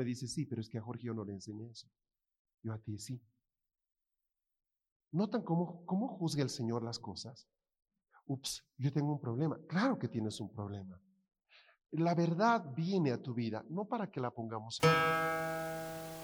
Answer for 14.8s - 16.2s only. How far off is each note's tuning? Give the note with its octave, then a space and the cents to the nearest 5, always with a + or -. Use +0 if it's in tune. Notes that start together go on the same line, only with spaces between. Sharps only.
E3 -30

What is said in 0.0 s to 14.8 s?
me dice, sí, pero es que a Jorge yo no le enseñé eso. Yo a ti sí. ¿Notan cómo, cómo juzga el Señor las cosas? Ups, yo tengo un problema. Claro que tienes un problema. La verdad viene a tu vida no para que la pongamos